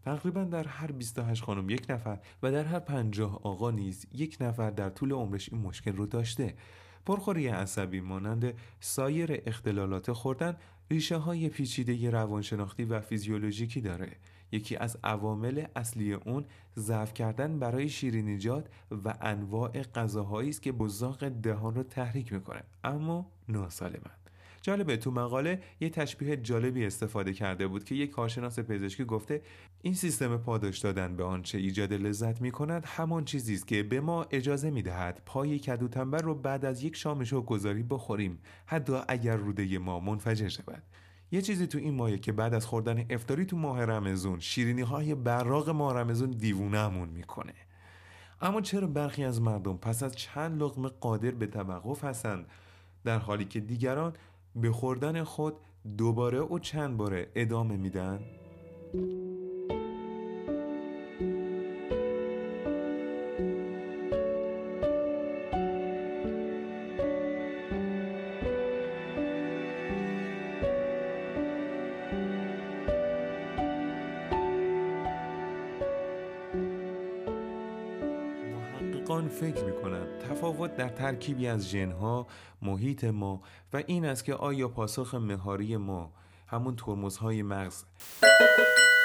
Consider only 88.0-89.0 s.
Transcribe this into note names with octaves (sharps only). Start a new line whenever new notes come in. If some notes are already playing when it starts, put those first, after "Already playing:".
C#5 E5 F#6 B6 F#7
B4 D#5
B4 D#5
F#6 B6 F#7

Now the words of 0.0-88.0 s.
تقریبا در هر 28 خانم یک نفر و در هر 50 آقا نیز یک نفر در طول عمرش این مشکل رو داشته. پرخوری عصبی مانند سایر اختلالات خوردن ریشه های پیچیده روانشناختی و فیزیولوژیکی داره یکی از عوامل اصلی اون ضعف کردن برای شیرینیجات و انواع غذاهایی است که بزاق دهان رو تحریک می‌کنه. اما ناسالمن جالبه تو مقاله یه تشبیه جالبی استفاده کرده بود که یک کارشناس پزشکی گفته این سیستم پاداش دادن به آنچه ایجاد لذت می کند همان چیزی است که به ما اجازه می دهد پای کدو تنبر رو بعد از یک شام گذاری بخوریم حتی اگر روده ما منفجر شود. یه چیزی تو این مایه که بعد از خوردن افتاری تو ماه رمزون شیرینی های براغ ماه رمزون دیوونهمون می‌کنه اما چرا برخی از مردم پس از چند لغمه قادر به توقف هستند در حالی که دیگران به خوردن خود دوباره و چند باره ادامه میدن؟ فکر می کنند تفاوت در ترکیبی از ژنها، محیط ما و این است که آیا پاسخ مهاری ما همون ترمزهای مغز